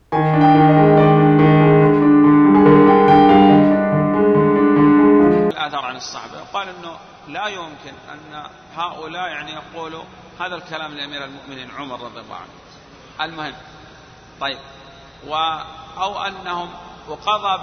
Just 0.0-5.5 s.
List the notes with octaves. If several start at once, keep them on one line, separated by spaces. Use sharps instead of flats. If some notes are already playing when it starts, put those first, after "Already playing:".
D#3 G#5
D4
G5
D#3
D#5
G#3
D#3 D5
D4
D#3
G#3
D3
D4
D3
G3
G#4
D3 A#4
D4 G5
D3 G5
G3 F5
D3 D#5
D4
D3
G#3
D3
D4
D3
G#3
F3